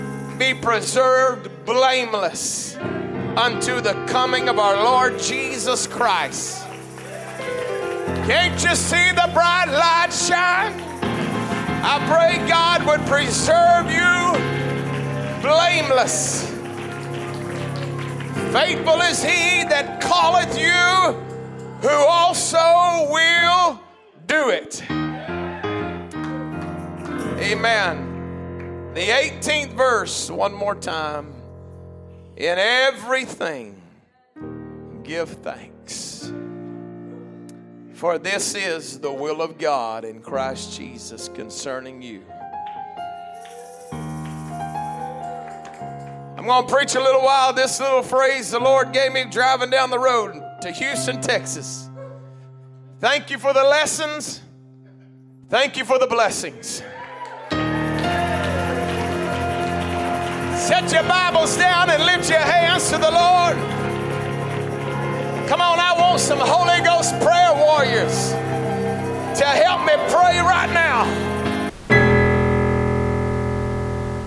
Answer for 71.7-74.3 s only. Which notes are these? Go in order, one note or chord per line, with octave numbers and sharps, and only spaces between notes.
E1 G#6 B6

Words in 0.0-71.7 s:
be preserved blameless unto the coming of our Lord Jesus Christ. Can't you see the bright light shine? I pray God would preserve you blameless. Faithful is he that calleth you who also will do it. Amen. The 18th verse, one more time. In everything, give thanks. For this is the will of God in Christ Jesus concerning you. I'm going to preach a little while this little phrase the Lord gave me driving down the road to Houston, Texas. Thank you for the lessons. Thank you for the blessings. Set your Bibles down and lift your hands to the Lord. Come on, I want some Holy Ghost prayer warriors to help me pray right now.